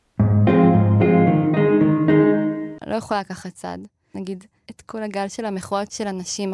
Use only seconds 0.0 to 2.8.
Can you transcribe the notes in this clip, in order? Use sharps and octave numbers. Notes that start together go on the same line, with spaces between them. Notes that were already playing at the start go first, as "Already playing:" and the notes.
G#2
F3 G#3 C4 F4
G#2
F3 G#3 C4 F4
D#3
G#3 D#4
D#3
G#3 D#4